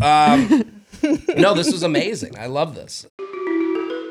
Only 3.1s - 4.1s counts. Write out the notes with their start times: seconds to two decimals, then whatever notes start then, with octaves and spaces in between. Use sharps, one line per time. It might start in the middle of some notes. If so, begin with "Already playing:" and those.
3.19 G4
3.33 F#4
3.47 E4
3.61 F#4
3.75 A4
3.90 B4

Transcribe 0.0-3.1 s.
Um, no, this was amazing. I love this.